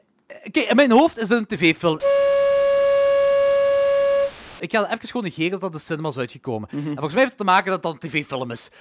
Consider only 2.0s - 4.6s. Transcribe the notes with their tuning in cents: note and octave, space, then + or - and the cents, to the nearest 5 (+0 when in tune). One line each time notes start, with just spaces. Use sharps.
C#5 +10